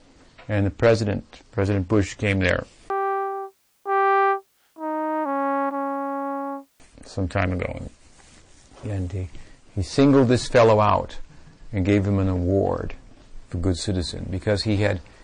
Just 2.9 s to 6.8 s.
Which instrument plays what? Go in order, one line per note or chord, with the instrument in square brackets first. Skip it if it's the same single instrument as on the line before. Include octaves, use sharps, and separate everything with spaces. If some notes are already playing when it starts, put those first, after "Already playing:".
Already playing: [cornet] G4
G4
D#4
C#4
C#4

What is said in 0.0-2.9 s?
and the president, President Bush came there